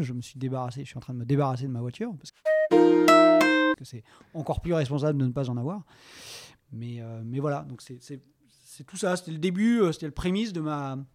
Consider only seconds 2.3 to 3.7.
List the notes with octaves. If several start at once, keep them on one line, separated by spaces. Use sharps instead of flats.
D#5
F3 D#4 F4 A#4
E5
C5